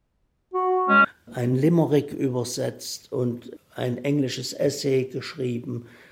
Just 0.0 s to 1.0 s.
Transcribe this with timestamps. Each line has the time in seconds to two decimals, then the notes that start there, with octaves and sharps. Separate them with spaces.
0.54 F#4
0.89 G#3 C#4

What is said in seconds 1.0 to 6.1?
ein Limerick übersetzt und ein englisches Essay geschrieben.